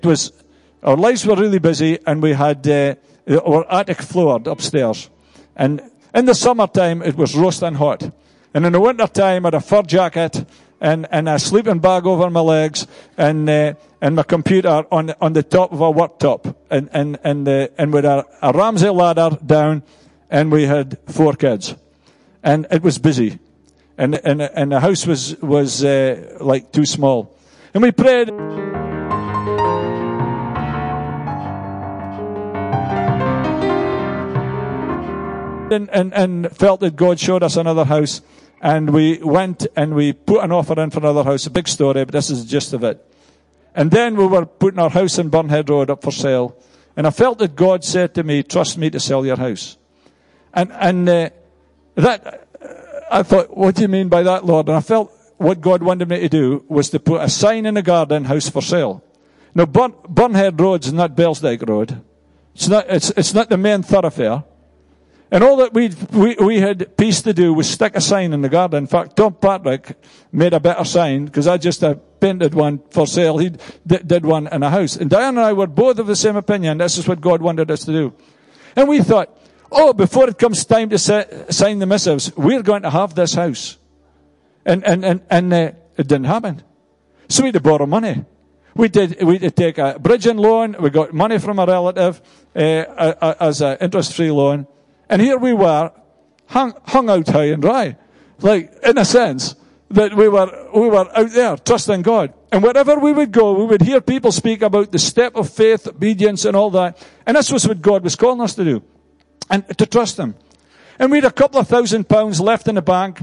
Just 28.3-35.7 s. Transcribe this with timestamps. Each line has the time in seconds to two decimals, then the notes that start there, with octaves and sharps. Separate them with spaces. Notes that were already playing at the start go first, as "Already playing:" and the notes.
Already playing: G#3
28.38 D#3
28.57 G3
28.74 D#2
28.92 D#3
29.10 G#2 C6
29.28 G#2
29.34 C6
29.47 G#3
29.58 A#5
29.65 F3
29.82 A#2
30.01 A#2
30.20 C2
30.38 A#2
30.55 D2
30.73 D3
30.92 D2
31.09 D2
31.27 G2 G#5
31.45 G2
31.64 G2
31.82 G2
31.99 G2
32.18 G#3
32.36 G#3
32.55 G2
32.72 C2 G5
32.90 G3 G5
32.96 F5
33.08 C2
33.20 C5
33.26 C3
33.44 C3 D#4
33.61 C3 G4
33.69 F4
33.81 F2
33.93 G4
33.99 G3
34.17 C3
34.35 C2
34.54 G#3
34.71 C3
34.82 D#4
34.89 D#2 F4
35.08 G3
35.25 G3
35.44 D#2